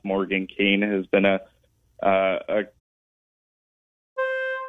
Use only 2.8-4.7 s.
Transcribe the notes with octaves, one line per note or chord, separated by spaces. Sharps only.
C5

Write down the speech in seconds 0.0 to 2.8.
Morgan Kane has been a, uh, a